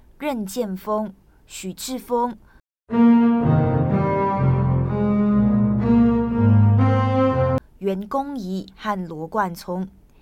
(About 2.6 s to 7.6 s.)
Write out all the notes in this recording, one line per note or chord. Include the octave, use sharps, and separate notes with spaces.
A#3
G1 F2 C3 D#3
G3
F1 F2 C3
G#3
C2 A#2
A#3
G#1 G#2 A#3
C4
F2 C3